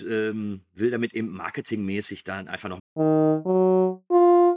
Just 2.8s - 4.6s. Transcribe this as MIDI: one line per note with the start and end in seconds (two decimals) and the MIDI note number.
2.98 3.36 51
3.46 3.88 54
4.11 4.51 65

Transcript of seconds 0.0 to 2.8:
ähm, will damit eben marketingmäßig dann einfach noch